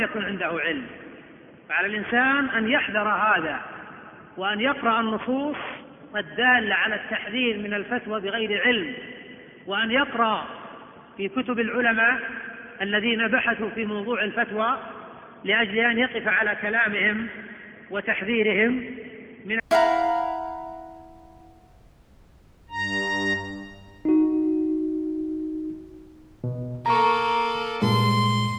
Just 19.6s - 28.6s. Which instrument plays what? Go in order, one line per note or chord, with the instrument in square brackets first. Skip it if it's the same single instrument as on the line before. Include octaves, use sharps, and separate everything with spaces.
[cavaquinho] E4 F5 F#5 A#5
[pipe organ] G2 A#5
[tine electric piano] D#4 F#4
[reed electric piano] B2
[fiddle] A#3 A4 [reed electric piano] A#5 C#6
[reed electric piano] G2 A#2 G#3 [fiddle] C6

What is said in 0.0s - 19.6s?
يكن عنده علم. فعلى الإنسان أن يحذر هذا وأن يقرأ النصوص الدالة على التحذير من الفتوى بغير علم وأن يقرأ في كتب العلماء الذين بحثوا في موضوع الفتوى لأجل أن يقف على كلامهم وتحذيرهم من